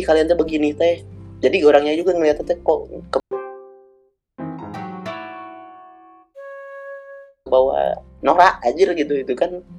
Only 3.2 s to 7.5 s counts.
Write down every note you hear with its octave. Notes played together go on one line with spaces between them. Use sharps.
G4 C5
D#3 E3 C4
G#2 E3 A#5
F#3 G4
E4 F#4 C#5 D5
C#5